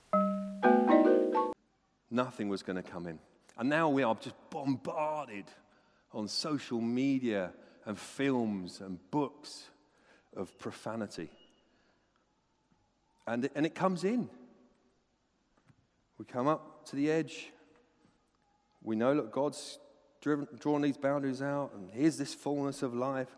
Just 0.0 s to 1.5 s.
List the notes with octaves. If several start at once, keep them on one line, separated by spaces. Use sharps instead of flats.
G3
A3 B3 F#4 B4 G#5
B3 D#4 E4 D5 D#5
F#4 A#4 C5
B4 A5 C#6